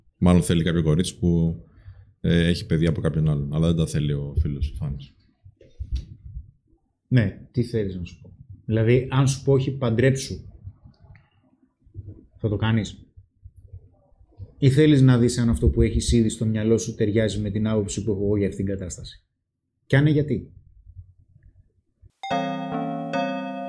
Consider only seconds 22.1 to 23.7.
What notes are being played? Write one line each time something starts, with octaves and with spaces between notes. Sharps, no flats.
G5
E3 G3 C4 C#5 F5
E3 A#3 C#4
G3 C4 C#5 F5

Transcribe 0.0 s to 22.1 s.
Μάλλον θέλει κάποιο κορίτσι που ε, έχει παιδιά από κάποιον άλλον. Αλλά δεν τα θέλει ο φίλος ο Φάνης. Ναι, τι θέλεις να σου πω. Δηλαδή, αν σου πω όχι παντρέψου, θα το κάνεις. Ή θέλεις να δεις αν αυτό που έχεις ήδη στο μυαλό σου ταιριάζει με την άποψη που έχω εγώ για αυτήν την κατάσταση; Και αν είναι γιατί;